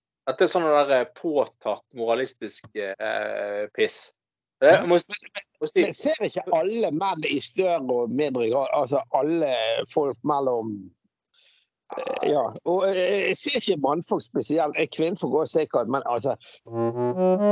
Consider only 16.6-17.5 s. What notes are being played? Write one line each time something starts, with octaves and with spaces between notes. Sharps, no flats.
A#2
B2
F#3
G#3